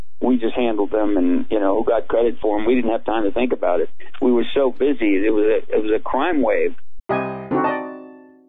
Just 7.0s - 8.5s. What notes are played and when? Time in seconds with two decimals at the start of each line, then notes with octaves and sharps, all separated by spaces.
7.09 C2 C3 G4 D#5 G#5
7.51 D3 C4 D#4 F#4
7.64 D5 D#5 A5